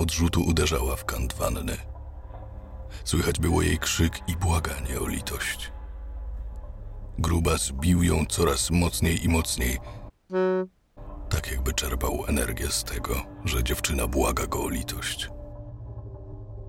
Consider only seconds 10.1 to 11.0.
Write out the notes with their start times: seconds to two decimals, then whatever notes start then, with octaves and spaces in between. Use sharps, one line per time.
10.32 F#3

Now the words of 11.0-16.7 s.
tak jakby czerpał energię z tego, że dziewczyna błaga go o litość.